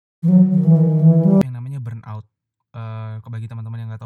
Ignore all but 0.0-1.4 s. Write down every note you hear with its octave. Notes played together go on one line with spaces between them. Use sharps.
E3
F#3
D#3
E3
D#3
E3
G3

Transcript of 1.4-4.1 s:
yang namanya burnout. Uh, bagi teman-teman yang nggak